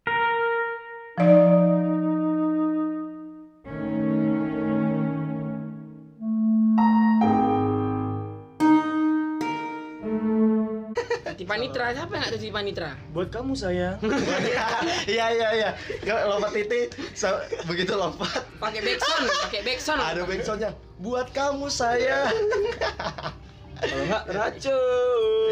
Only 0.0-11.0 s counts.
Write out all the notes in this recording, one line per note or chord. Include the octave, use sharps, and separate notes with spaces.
A#4
F3 D#4 D5
D#3 A3 C#4
A3
A#5
G#1 G#4 G5
D#4
A#4
A3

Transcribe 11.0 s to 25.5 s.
Tati panitra siapa yang tahu tati panitra? Buat kamu sayang. Iya iya iya. Kalau lompat titi sa- begitu lompat Pakai backsound, pakai backsound. ada backsoundnya. Buat kamu saya. Kalau nggak racun.